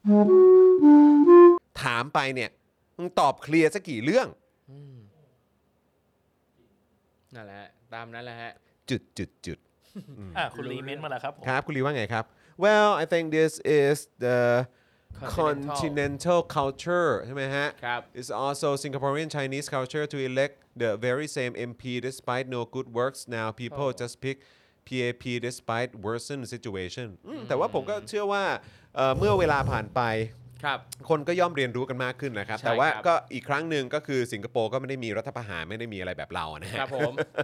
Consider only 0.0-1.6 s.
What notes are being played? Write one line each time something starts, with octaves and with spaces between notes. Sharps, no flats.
G#3
F#4
D4
F4